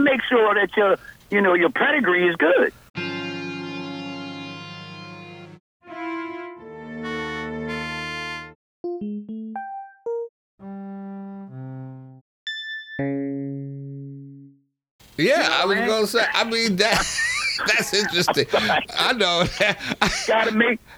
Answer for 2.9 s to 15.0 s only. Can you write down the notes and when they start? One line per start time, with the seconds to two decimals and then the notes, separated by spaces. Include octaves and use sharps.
2.97 G#2 D#3 F3 F#3 C#4 F4
5.86 E4 F4
6.59 D#2 A4
7.04 F#4
7.68 F4
8.84 F4
9.01 G#3
9.29 A3
9.56 G5
10.06 A#4
10.61 G3
11.52 C3
12.47 A6
12.99 C#3